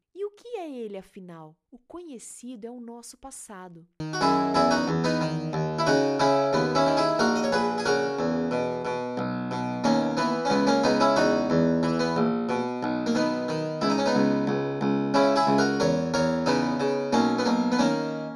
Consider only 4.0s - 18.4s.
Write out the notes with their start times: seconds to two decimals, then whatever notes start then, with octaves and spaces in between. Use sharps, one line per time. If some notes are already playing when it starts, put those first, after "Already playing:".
Already playing: D#3
4.13 F#4
4.21 F#2 E4 G#4
4.54 E2 E4 G#4
4.71 D#4 F#4
4.88 E2
5.04 B3 D#4
5.21 D#3
5.53 D#2
5.79 E4
5.87 C#3 D#4 F#4
6.19 C#3 C#4 E4
6.53 D#2 B3
6.75 C#4 E4
6.86 D#3
6.97 E4 G#4
7.19 A#1 F#4 A#4
7.36 D#5
7.44 C#5
7.52 A#1 G#4 B4
7.78 G#4
7.85 C#3 F#4 A#4
8.19 E2
8.51 B2
8.85 B2
9.17 B1
9.51 B2
9.84 D#2 A#3 C#4
10.17 E3 B3
10.45 C#4
10.50 C#2 B3
10.67 A#3 C#4
10.84 C#2 B3 D#4
11.00 C#4 E4
11.16 E2 D#4 F#4
11.50 E2
11.83 E3
11.99 B3
12.16 A#1
12.49 B2
12.83 B1
13.06 A#3
13.15 D#3 B3
13.48 D#3
13.81 C#2 E4
13.90 D#4
13.98 C#4
14.06 B3 D#4
14.15 C#2
14.47 C#2
14.81 C#2
15.14 C#3 C#4 E4
15.36 E4 G#4
15.47 C#2
15.58 F#4 A#4
15.80 E2 A#4 C#5
16.14 E2 A#4 C#5
16.46 C#3 B3 D#4
16.80 C#3
17.13 B1 A#3 C#4
17.38 B3
17.45 B1 A#3
17.72 B3
17.79 D#3 A#3 C#4